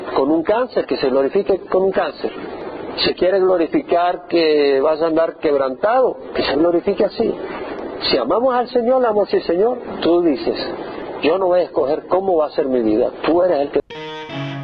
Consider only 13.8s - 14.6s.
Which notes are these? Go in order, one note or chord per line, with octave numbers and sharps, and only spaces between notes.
D#4 A#4
C#3 F#3 E4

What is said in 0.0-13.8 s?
con un cáncer, que se glorifique con un cáncer. Si quiere glorificar que vas a andar quebrantado, que se glorifique así. Si amamos al Señor, le amamos al Señor, tú dices, yo no voy a escoger cómo va a ser mi vida, tú eres el que